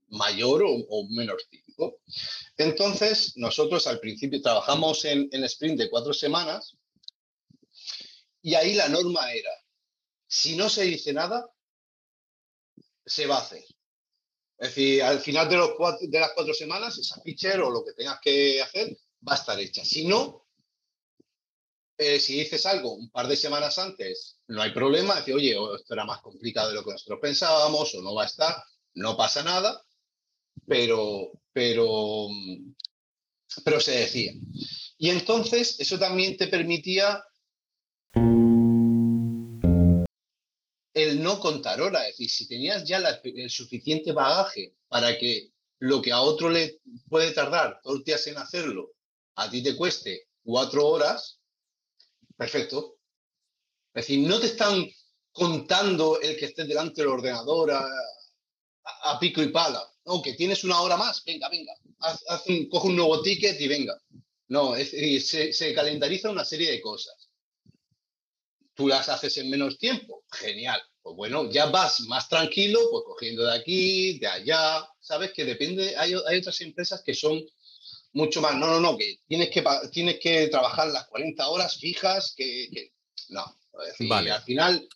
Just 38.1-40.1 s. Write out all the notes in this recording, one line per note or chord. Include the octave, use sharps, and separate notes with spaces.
A#2
F2